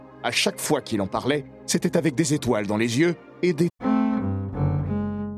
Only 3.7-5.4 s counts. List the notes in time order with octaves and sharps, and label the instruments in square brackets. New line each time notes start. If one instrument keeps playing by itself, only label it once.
[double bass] A3 C4
G2
F#1 D3
G#3